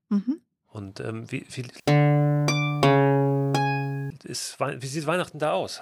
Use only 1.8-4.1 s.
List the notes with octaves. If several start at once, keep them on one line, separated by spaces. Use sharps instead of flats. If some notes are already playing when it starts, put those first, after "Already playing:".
D3
D6
C#3
G#5